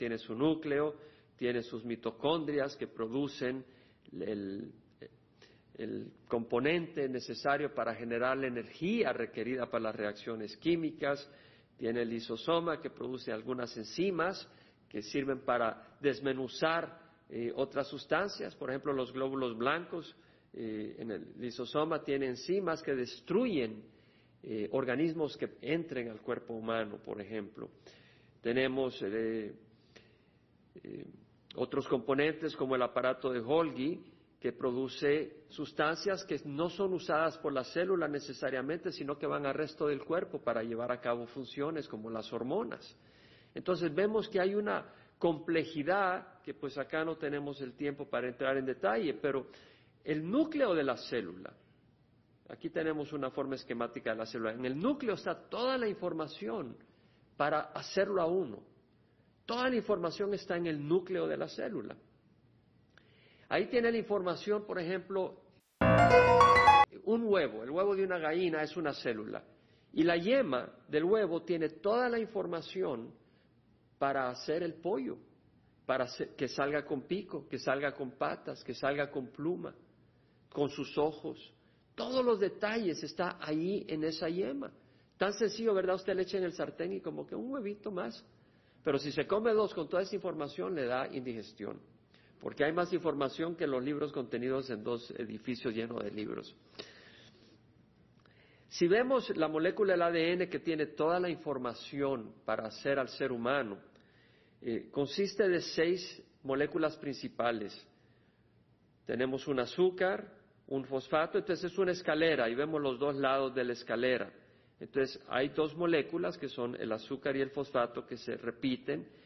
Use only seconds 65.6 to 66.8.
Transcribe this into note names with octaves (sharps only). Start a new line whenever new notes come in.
A#1
F5
B4
A#5
C#6
B6
G#5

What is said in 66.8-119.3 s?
un huevo. El huevo de una gallina es una célula. Y la yema del huevo tiene toda la información para hacer el pollo, para que salga con pico, que salga con patas, que salga con pluma, con sus ojos, todos los detalles está ahí en esa yema. Tan sencillo, ¿verdad? Usted le echa en el sartén y como que un huevito más. Pero si se come dos con toda esa información le da indigestión. Porque hay más información que los libros contenidos en dos edificios llenos de libros. Si vemos la molécula del ADN que tiene toda la información para hacer al ser humano, eh, consiste de seis moléculas principales. Tenemos un azúcar, un fosfato, entonces es una escalera y vemos los dos lados de la escalera. Entonces hay dos moléculas que son el azúcar y el fosfato que se repiten